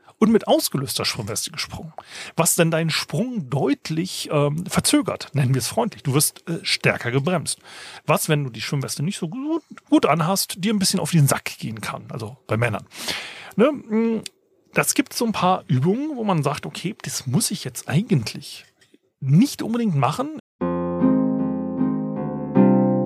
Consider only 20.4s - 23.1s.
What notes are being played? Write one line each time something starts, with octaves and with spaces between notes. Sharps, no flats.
F2
D#3 G#3 C4 D#4
F2
D#3 G#3 C4 D#4
D2
C3 G3 D4 F4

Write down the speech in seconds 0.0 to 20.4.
und mit ausgelöster Schwimmweste gesprungen. Was denn deinen Sprung deutlich ähm, verzögert, nennen wir es freundlich. Du wirst äh, stärker gebremst. Was, wenn du die Schwimmweste nicht so gut, gut anhast, dir ein bisschen auf den Sack gehen kann, also bei Männern. Ne? Das gibt so ein paar Übungen, wo man sagt, okay, das muss ich jetzt eigentlich nicht unbedingt machen.